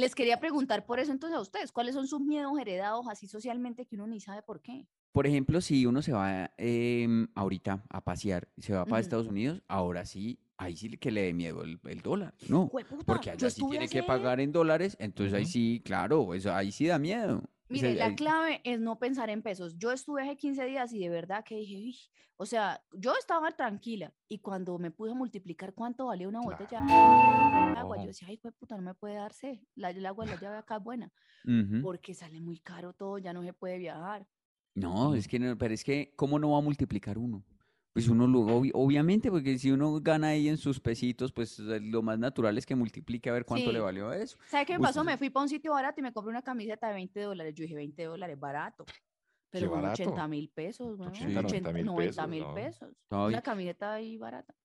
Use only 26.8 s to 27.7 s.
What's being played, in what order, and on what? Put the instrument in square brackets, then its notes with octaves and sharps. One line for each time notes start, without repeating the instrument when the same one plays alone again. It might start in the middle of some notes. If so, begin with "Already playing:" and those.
Already playing: [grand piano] F#2
[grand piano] E3 A3 E4 [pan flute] A5
[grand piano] B2
A3 C4
F#2
F#3 C4 D#4 F#4